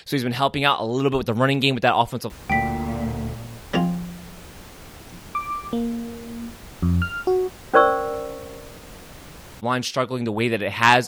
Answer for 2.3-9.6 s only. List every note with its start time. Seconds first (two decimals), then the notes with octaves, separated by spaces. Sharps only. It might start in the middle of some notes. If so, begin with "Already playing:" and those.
2.50 D2 A#2 G5 B6
3.74 F3 G#3 C4 F4
5.35 D6
5.73 A#3
6.82 F2
7.02 F6
7.27 F#4
7.74 C#4 A#4 C5 D5 C#6 E6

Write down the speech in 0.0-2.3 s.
So he's been helping out a little bit with the running game with that offensive